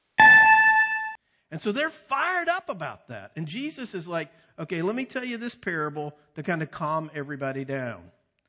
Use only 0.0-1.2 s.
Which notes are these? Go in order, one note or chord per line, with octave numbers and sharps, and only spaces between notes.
A5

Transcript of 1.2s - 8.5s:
And so they're fired up about that. And Jesus is like, okay, let me tell you this parable to kind of calm everybody down.